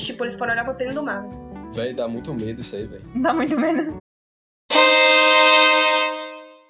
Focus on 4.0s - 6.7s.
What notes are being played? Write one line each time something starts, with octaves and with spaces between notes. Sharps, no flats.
D#4 C5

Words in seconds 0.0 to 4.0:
Tipo, eles foram olhar pro pepino do mar. Véi, dá muito medo isso aí, velho. Dá muito medo.